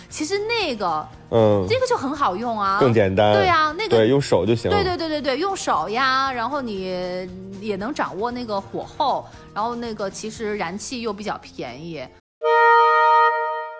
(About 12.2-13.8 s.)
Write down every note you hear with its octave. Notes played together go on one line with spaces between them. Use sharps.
A#4 D#5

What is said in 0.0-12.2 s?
其实那个嗯，这个就很好用啊，更简单。对啊，那个对用手就行。对对对对对，用手呀，然后你也能掌握那个火候，然后那个其实燃气又比较便宜，